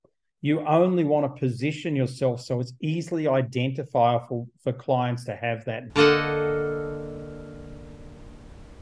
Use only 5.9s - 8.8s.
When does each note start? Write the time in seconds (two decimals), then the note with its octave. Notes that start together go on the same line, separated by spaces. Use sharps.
5.96 D3 A#3 A4 D#5 F#5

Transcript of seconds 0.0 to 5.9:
You only want to position yourself so it's easily identifiable for clients to have that